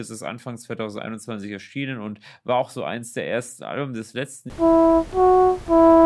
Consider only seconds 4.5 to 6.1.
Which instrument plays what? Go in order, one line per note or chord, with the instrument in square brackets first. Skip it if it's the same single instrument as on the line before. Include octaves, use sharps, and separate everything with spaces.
[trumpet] E4
F#4
E4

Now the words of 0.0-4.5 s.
Es ist Anfang 2021 erschienen und war auch so eins der ersten Alben des letzten